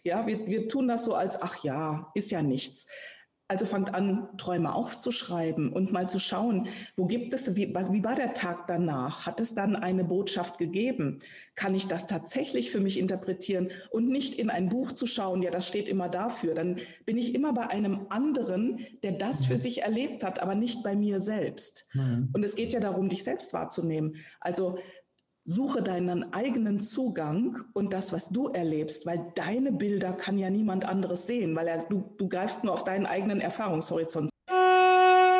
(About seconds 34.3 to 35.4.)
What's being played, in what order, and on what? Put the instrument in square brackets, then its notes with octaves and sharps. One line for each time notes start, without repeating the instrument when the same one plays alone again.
[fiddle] F#4